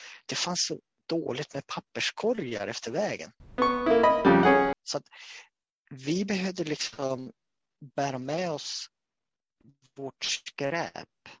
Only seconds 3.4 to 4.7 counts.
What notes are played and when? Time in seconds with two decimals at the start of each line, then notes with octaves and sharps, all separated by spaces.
3.58 B3 C#6
3.86 A#3 E4
4.03 D#5 B5
4.25 F2 C#3 G3
4.43 C#4 G#4 F#5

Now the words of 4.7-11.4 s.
Så att vi behövde liksom bära med oss vårt skräp